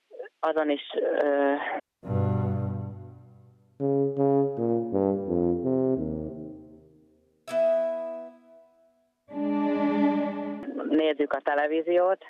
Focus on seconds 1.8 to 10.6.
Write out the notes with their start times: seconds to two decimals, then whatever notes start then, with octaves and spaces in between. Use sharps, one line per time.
2.05 G2 B2
3.80 C#3
4.17 C#3
4.58 A#2
4.93 G2
5.27 F2
5.64 C3
5.97 D#2
7.48 B3 E4 E5
9.31 G#3 D4